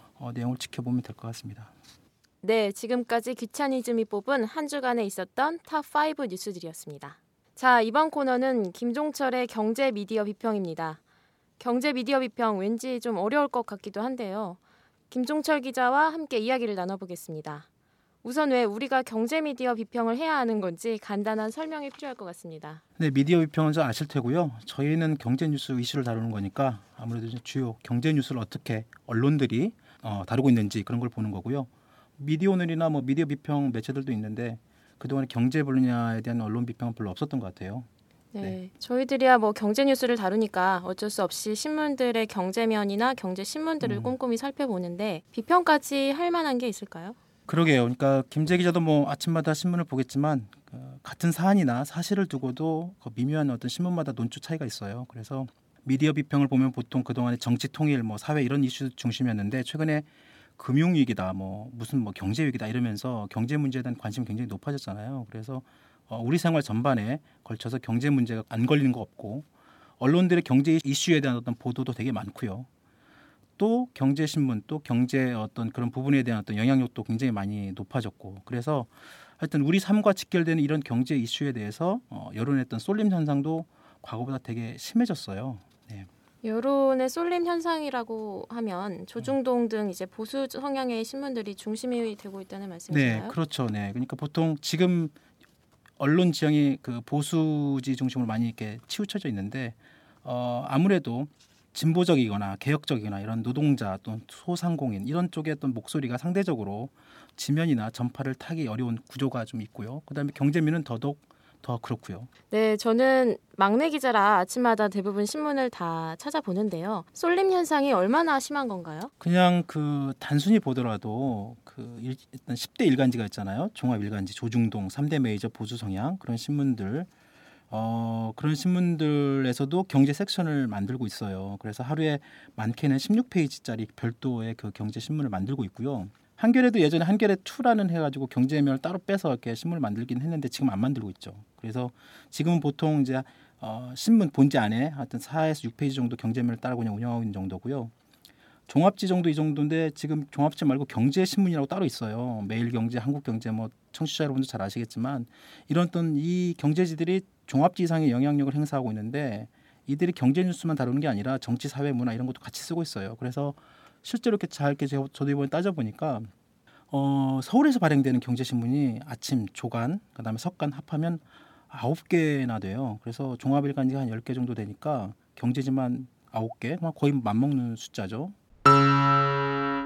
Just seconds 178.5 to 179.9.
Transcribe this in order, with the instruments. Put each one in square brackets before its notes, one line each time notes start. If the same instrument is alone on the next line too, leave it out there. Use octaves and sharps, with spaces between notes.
[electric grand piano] C#3 E6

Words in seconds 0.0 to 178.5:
어, 내용을 지켜보면 될 것 같습니다. 네, 지금까지 귀차니즘이 뽑은 한 주간에 있었던 탑5 뉴스들이었습니다. 자, 이번 코너는 김종철의 경제 미디어 비평입니다. 경제 미디어 비평 왠지 좀 어려울 것 같기도 한데요. 김종철 기자와 함께 이야기를 나눠보겠습니다. 우선 왜 우리가 경제 미디어 비평을 해야 하는 건지 간단한 설명이 필요할 것 같습니다. 네, 미디어 비평은 좀 아실 테고요. 저희는 경제 뉴스 이슈를 다루는 거니까 아무래도 주요 경제 뉴스를 어떻게 언론들이 어, 다루고 있는지 그런 걸 보는 거고요. 미디어 오늘이나 뭐 미디어 비평 매체들도 있는데 그동안 경제 분야에 대한 언론 비평은 별로 없었던 것 같아요. 네, 네. 저희들이야 뭐 경제 뉴스를 다루니까 어쩔 수 없이 신문들의 경제면이나 경제 신문들을 음. 꼼꼼히 살펴보는데 비평까지 할 만한 게 있을까요? 그러게요. 그러니까 김재 기자도 뭐 아침마다 신문을 보겠지만 그 같은 사안이나 사실을 두고도 그 미묘한 어떤 신문마다 논조 차이가 있어요. 그래서 미디어 비평을 보면 보통 그동안에 정치 통일, 뭐 사회 이런 이슈 중심이었는데 최근에 금융 위기다, 뭐 무슨 뭐 경제 위기다 이러면서 경제 문제에 대한 관심이 굉장히 높아졌잖아요. 그래서 어, 우리 생활 전반에 걸쳐서 경제 문제가 안 걸리는 거 없고 언론들의 경제 이슈에 대한 어떤 보도도 되게 많고요. 또 경제 신문 또 경제 어떤 그런 부분에 대한 어떤 영향력도 굉장히 많이 높아졌고 그래서 하여튼 우리 삶과 직결되는 이런 경제 이슈에 대해서 어, 여론의 어떤 쏠림 현상도 과거보다 되게 심해졌어요. 네. 여론의 쏠림 현상이라고 하면 조중동 등 이제 보수 성향의 신문들이 중심이 되고 있다는 말씀이신가요? 네, 그렇죠. 네, 그러니까 보통 지금 언론 지형이 그 보수지 중심으로 많이 이렇게 치우쳐져 있는데 어, 아무래도 진보적이거나 개혁적이거나 이런 노동자 또 소상공인 이런 쪽의 어떤 목소리가 상대적으로 지면이나 전파를 타기 어려운 구조가 좀 있고요. 그다음에 경제민은 더더욱 더 그렇고요. 네, 저는 막내 기자라 아침마다 대부분 신문을 다 찾아보는데요. 쏠림 현상이 얼마나 심한 건가요? 그냥 그 단순히 보더라도 그 일단 10대 일간지가 있잖아요. 종합 일간지, 조중동, 3대 메이저 보수 성향 그런 신문들 어, 그런 신문들에서도 경제 섹션을 만들고 있어요. 그래서 하루에 많게는 16페이지짜리 별도의 그 경제 신문을 만들고 있고요. 한겨레도 예전에 한겨레 투라는 해가지고 경제면을 따로 빼서 이렇게 신문을 만들긴 했는데 지금 안 만들고 있죠. 그래서 지금은 보통 이제 어, 신문 본지 안에 하여튼 4에서 6페이지 정도 경제면을 따라 그냥 운영하고 있는 정도고요. 종합지 정도 이 정도인데 지금 종합지 말고 경제 신문이라고 따로 있어요. 매일경제, 한국경제 뭐 청취자 여러분도 잘 아시겠지만 이런 어떤 이 경제지들이 종합지 이상의 영향력을 행사하고 있는데 이들이 경제 뉴스만 다루는 게 아니라 정치, 사회, 문화 이런 것도 같이 쓰고 있어요. 그래서 실제로 이렇게 잘 이렇게 저도 이번에 따져 보니까 어, 서울에서 발행되는 경제 신문이 아침 조간, 그다음에 석간 합하면 아홉 개나 돼요. 그래서 종합 일간지가 한 열 개 정도 되니까 경제지만 아홉 개 거의 맞먹는 숫자죠.